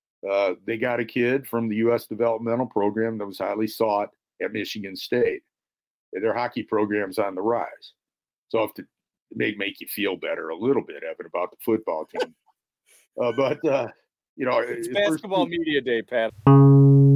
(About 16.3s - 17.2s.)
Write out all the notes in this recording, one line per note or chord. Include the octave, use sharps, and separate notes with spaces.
C#3